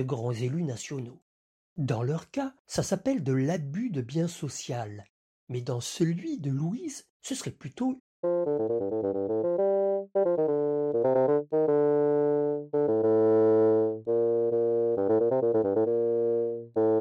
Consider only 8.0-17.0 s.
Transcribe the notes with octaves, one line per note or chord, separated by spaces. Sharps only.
F3
D3
A2
A#2
G2
A2
G2
G2
A2
F3
G3
G3
F3
D#3
D3
A#2
C3
C3
D3
D#3
D3
D3
A2
A2
A#2
A#2
G2
A2
A#2
C3
A#2
A2
G2
A2
A#2
A2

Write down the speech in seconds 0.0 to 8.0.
grands élus nationaux. Dans leur cas, ça s'appelle de l'abus de bien social, mais dans celui de Louise, ce serait plutôt